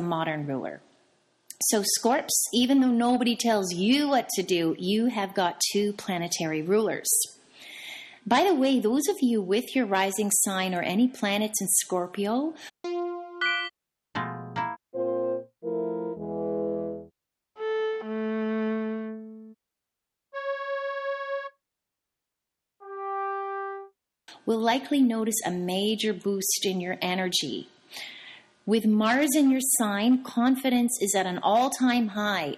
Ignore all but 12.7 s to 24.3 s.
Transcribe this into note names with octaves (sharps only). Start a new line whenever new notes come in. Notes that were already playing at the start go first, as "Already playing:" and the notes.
F4
D6 F#6 B6 D7 G7
B2 F3 G#3 A3
A#3 E4
A#2 C4 F4 C5
F3 A3 E4 A#4
E2 E3 G#3
A4
A3
C#5
G4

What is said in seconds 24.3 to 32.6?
will likely notice a major boost in your energy. With Mars in your sign, confidence is at an all time high,